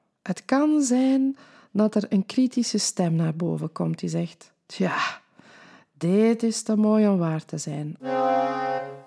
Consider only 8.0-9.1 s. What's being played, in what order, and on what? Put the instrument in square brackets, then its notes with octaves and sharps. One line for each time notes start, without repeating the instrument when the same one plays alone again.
[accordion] C#3 C4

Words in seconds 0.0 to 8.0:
het kan zijn dat er een kritische stem naar boven komt die zegt: Tja, dit is te mooi om waar te zijn.